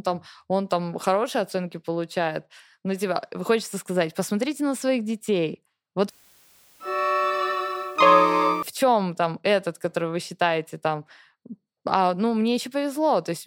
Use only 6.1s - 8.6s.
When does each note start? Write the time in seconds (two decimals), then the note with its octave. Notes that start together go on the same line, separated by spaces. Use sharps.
6.84 F#4 D5 E6
7.98 F3 D#4 A4 C#5 C6 D6 D#6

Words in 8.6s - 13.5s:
в чем там этот, который вы считаете там... А, ну, мне еще повезло, то есть